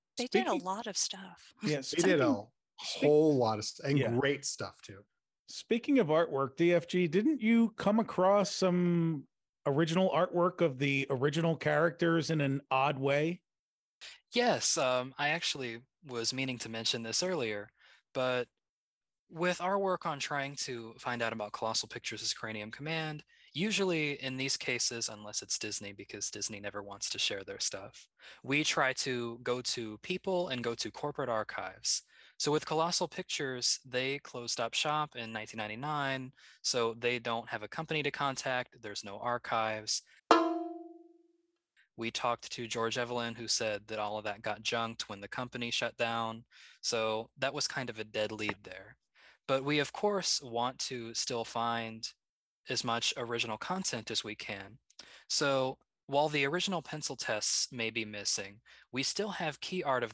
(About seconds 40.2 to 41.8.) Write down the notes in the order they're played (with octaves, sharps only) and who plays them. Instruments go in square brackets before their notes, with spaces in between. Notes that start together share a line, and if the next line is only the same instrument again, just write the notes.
[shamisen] E4 F4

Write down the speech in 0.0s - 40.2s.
They did a lot of stuff. Yes, They did a whole lot of st- and Yeah. great stuff too. Speaking of artwork, DFG, didn't you come across some original artwork of the original characters in an odd way? Yes, um, I actually was meaning to mention this earlier, but with our work on trying to find out about Colossal Pictures' as Cranium Command, usually in these cases, unless it's Disney, because Disney never wants to share their stuff, we try to go to people and go to corporate archives. So with Colossal Pictures, they closed up shop in 1999, so they don't have a company to contact, there's no archives.